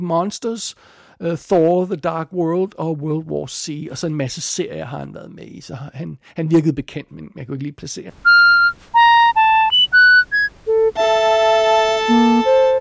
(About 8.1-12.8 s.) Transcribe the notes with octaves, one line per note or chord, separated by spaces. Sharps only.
F6
A#5
A5
F#7
F#6
G#6
A4
A4 E5 A5
A#3
C5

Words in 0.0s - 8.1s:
Monsters, uh, Thor, The Dark World og World War C, og så en masse serier har han været med i, så han, han virkede bekendt, men jeg kunne ikke lige placere